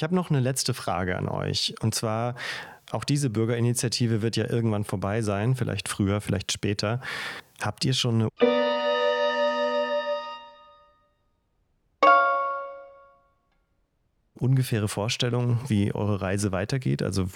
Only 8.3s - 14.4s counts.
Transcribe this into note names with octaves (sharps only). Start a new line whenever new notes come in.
B3 D5 A#5 D#6
C#5 F5